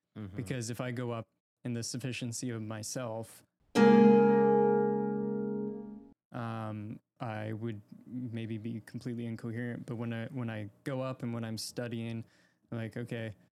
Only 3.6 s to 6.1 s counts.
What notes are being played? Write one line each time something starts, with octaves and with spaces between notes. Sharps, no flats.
C#3 G#3 A#3 G#4 A#4 G#5